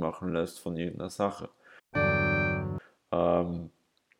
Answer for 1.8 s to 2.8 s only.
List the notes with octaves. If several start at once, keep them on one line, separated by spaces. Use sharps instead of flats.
E2 G2 D3 F#3 D4 D5 G5